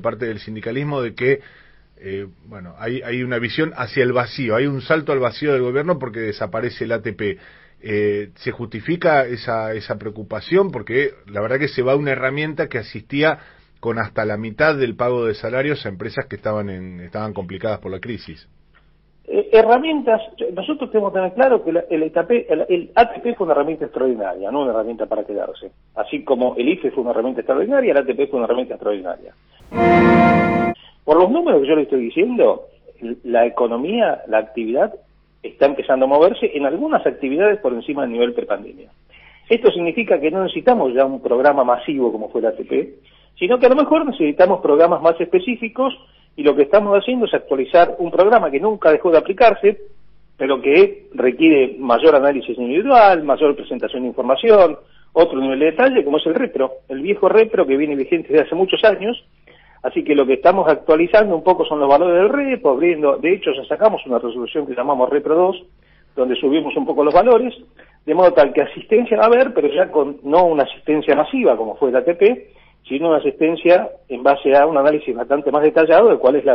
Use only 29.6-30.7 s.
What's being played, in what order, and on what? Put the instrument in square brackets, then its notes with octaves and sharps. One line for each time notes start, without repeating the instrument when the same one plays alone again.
[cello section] E2 G#2 F3 A#3 F4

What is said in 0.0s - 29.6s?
parte del sindicalismo de que eh, bueno, hay, hay una visión hacia el vacío, hay un salto al vacío del gobierno porque desaparece el ATP. Eh, ¿Se justifica esa, esa preocupación? Porque la verdad que se va una herramienta que asistía con hasta la mitad del pago de salarios a empresas que estaban, en, estaban complicadas por la crisis. eh, herramientas, nosotros tenemos que tener claro que el, ATP, el, ATP fue una herramienta extraordinaria, no una herramienta para quedarse. Así como el IFE fue una herramienta extraordinaria, el ATP fue una herramienta extraordinaria.